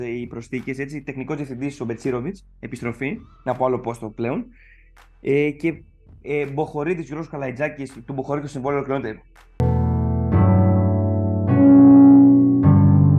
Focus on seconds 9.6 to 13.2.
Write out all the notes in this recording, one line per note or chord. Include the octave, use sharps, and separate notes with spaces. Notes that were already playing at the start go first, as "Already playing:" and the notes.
Already playing: E2 B2 A3 E4
G2 F#3 A3 E4
B2 G3 C#4 F#4
G2 D3 G3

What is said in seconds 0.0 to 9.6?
οι προσθήκες. Έτσι, τεχνικός διευθυντής ο Μπετσίροβιτς, επιστροφή, να πω άλλο πόστο πλέον. Ε, και ε, Μποχορίδη, Γιώργο Καλαϊτζάκης, του Μποχορίδη το συμβόλαιο ολοκληρώνεται.